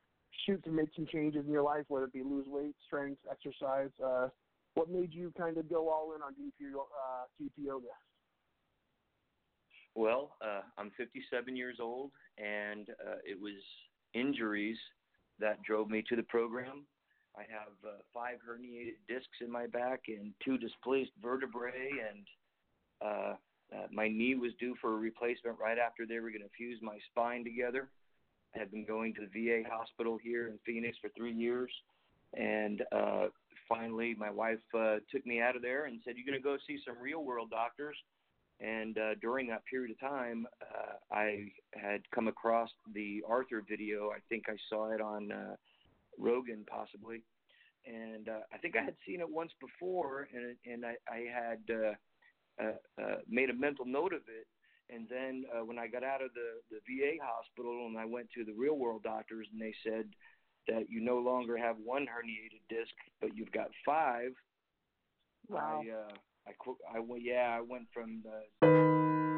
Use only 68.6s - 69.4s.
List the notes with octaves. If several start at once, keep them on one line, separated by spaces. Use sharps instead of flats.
D#3 B4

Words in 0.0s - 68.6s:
shoot to make some changes in your life, whether it be lose weight, strength, exercise. Uh, what made you kind of go all in on DDP, uh, yoga? Well, uh, I'm 57 years old, and uh, it was injuries that drove me to the program. I have uh, five herniated discs in my back and two displaced vertebrae, and uh, uh, my knee was due for a replacement right after they were going to fuse my spine together. I had been going to the VA hospital here in Phoenix for three years, and uh, finally, my wife uh, took me out of there and said, "You're going to go see some real world doctors." And uh, during that period of time, uh, I had come across the Arthur video. I think I saw it on uh, Rogan, possibly, and uh, I think I had seen it once before, and and I, I had. Uh, uh, uh, made a mental note of it. And then uh, when I got out of the, the VA hospital and I went to the real world doctors and they said that you no longer have one herniated disc, but you've got five. Wow. I, uh, I, I went, yeah, I went from uh,